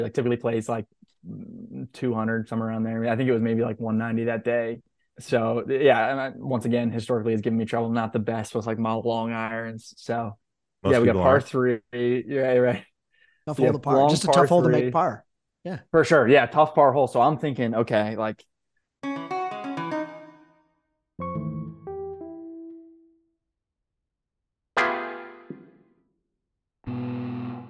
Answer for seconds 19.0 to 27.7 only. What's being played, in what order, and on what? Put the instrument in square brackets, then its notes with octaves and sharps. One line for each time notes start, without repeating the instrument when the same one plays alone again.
[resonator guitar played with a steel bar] C#4
E3
F#4
G#3
C#4
E3
D#4
[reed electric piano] F2 C5 C#6
D#2 G#2 D#3 E3 A3
E2 G4
E4
[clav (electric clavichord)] A3 B3 F4 G4 G#4
[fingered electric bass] G#2 B2 B3